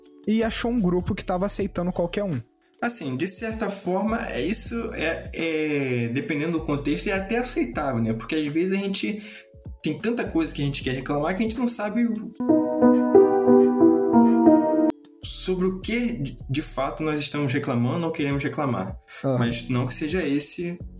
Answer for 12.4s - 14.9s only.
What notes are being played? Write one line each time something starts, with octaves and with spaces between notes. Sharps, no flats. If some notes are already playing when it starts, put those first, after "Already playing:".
Already playing: B3
D#4
B3
G4
B3
E4
A#3
D#4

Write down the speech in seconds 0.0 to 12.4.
e achou um grupo que tava aceitando qualquer um. Assim, de certa forma, é isso é, é- dependendo do contexto, é até aceitável, né? Porque às vezes a gente tem tanta coisa que a gente quer reclamar que a gente não sabe